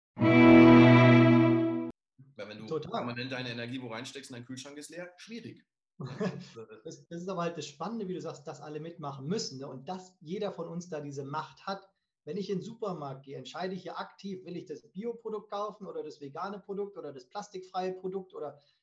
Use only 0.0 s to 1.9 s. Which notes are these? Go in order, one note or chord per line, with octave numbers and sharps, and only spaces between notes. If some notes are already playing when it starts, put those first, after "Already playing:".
B2 E4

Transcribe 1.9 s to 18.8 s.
Weil wenn du Total. permanent deine Energie wo reinsteckst und dein Kühlschrank ist leer, schwierig. Das, das, ist aber halt das Spannende, wie du sagst, dass alle mitmachen müssen ne? und dass jeder von uns da diese Macht hat. Wenn ich in den Supermarkt gehe, entscheide ich ja aktiv, will ich das Bioprodukt kaufen oder das vegane Produkt oder das plastikfreie Produkt oder